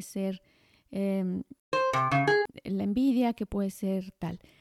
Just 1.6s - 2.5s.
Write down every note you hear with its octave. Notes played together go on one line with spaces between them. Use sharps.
C5
C3
C#3
G#4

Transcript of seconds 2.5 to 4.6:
la envidia, que puede ser tal.